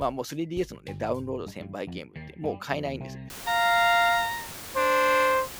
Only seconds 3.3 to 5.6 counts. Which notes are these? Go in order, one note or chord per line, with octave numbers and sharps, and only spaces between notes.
F5 A#5
D4 C5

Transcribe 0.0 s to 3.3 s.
まあもう 3DS のね、ダウンロード1000倍ゲームってもう買えないんですね。